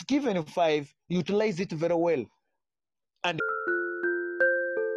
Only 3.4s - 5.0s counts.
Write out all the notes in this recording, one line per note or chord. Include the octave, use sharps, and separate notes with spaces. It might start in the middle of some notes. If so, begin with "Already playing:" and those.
Already playing: A4 C5 F6 F#6
E6
F4 F#6
F4 G6
C5 G6
A4